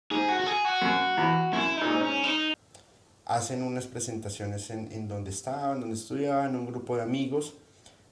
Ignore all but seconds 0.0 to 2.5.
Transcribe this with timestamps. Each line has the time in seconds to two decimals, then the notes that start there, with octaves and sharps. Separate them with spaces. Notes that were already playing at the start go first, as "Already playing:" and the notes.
0.11 G#2 G#4
0.29 F#4
0.40 F#4
0.46 G#4
0.65 F#4
0.82 F#2
1.17 E2
1.53 F#2 E4
1.77 A#2 D#4
1.88 G#2
2.01 C#4
2.24 D#4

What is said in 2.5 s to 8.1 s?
Hacen unas presentaciones en, en donde estaban, donde estudiaban, un grupo de amigos